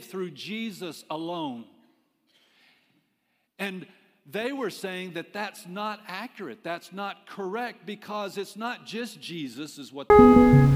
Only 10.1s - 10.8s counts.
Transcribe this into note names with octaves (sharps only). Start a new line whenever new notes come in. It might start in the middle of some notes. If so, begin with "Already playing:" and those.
Already playing: G#4
B3
B3
C#3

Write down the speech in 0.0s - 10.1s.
through Jesus alone. And they were saying that that's not accurate, that's not correct, because it's not just Jesus, is what